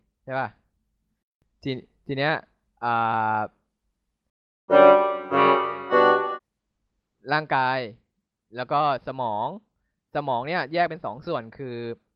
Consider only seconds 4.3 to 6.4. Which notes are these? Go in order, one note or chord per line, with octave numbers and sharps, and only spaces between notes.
F#2 D3 G3
F#2 C#3 G3
B2 G3 D4 F#4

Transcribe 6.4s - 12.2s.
ร่างกายแล้วก็สมองสมองเนี่ยแยกเป็นสองส่วนคือ